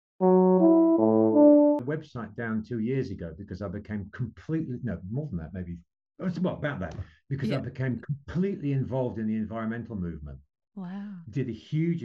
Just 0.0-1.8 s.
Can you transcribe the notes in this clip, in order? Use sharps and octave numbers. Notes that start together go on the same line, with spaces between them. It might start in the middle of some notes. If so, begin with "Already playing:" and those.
F#3
E4
A2
D4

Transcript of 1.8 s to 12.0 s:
website down two years ago because I became completely no more than that, maybe it's well, about that because yeah. I became completely involved in the environmental movement. Wow. Did a huge